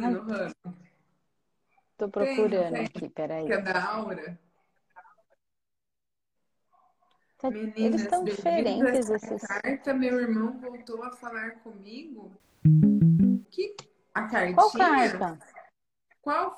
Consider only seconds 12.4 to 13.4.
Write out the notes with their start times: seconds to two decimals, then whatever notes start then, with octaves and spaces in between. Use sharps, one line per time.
12.65 D#3
12.83 G#3 C#4
13.01 E3
13.19 G3 B3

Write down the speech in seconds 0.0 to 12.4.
Ai. no Hub, Tô procurando tem. aqui, peraí. que é da Aura. Tá- Meninas, Eles estão diferentes esses. carta, meu irmão voltou a falar comigo.